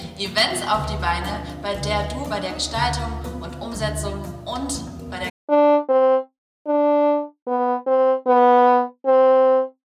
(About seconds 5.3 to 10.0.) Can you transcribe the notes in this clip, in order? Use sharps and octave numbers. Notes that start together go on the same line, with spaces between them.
D4
C4
D4
B3
C4
B3
C4